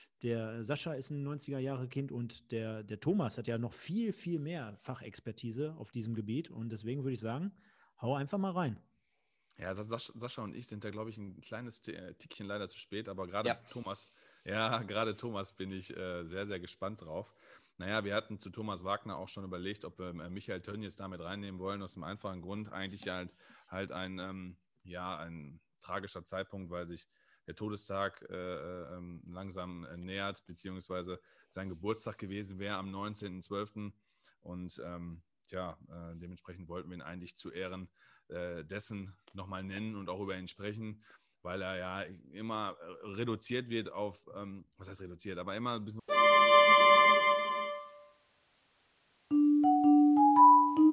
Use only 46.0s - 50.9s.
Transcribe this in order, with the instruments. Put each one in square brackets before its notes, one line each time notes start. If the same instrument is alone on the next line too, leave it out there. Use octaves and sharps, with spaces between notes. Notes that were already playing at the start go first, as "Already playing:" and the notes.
[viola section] D5 C6
[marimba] D4
F#5
D4
G#5
B5
D#4